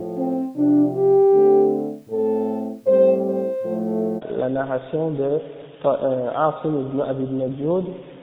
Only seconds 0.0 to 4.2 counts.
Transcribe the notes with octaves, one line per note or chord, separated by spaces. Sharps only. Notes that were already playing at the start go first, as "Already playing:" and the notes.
Already playing: A2 F3
C4
C3 F3 C4 D4
G4
D3 A3 C4
A2 A3 C4 A4
A2 G3 C4 C5
C5
A2 F3 A3